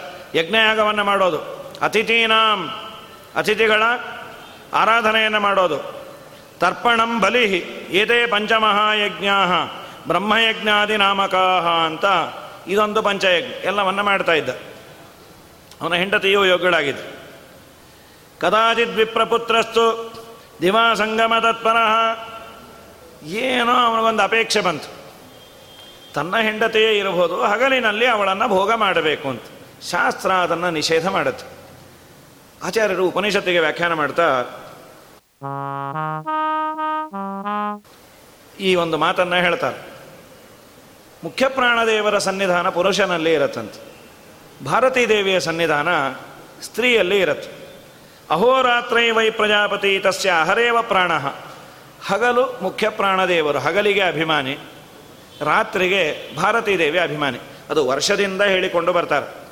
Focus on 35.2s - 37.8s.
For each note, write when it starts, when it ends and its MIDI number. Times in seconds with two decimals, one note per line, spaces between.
35.42 35.90 49
35.94 36.18 51
36.26 36.71 63
36.76 37.04 63
37.13 37.43 55
37.44 37.74 56